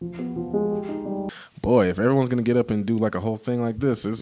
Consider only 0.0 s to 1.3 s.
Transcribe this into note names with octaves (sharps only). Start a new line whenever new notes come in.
F3
B3
F3
G#3
G4
D#4
G3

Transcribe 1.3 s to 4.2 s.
boy, if everyone's gonna get up and do like a whole thing like this, it's,